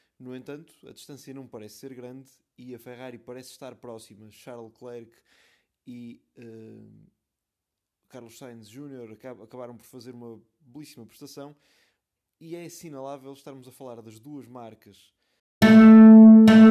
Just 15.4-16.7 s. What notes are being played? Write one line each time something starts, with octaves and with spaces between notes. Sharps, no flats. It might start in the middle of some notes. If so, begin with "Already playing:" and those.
A3
A3